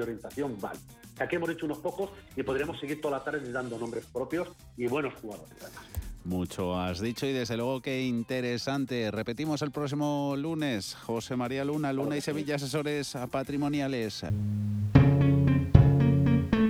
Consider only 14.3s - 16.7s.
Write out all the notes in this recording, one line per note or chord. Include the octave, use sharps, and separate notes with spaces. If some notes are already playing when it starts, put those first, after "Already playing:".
Already playing: G#2
F2 C#3 C4
C#4
C4
F2 C#3
A#3
A#3
A3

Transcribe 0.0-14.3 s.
orientación val. Aquí hemos dicho unos pocos y podríamos seguir toda la tarde dando nombres propios y buenos jugadores Mucho has dicho y desde luego que interesante. Repetimos el próximo lunes. José María Luna, Luna y Sevilla Asesores Patrimoniales.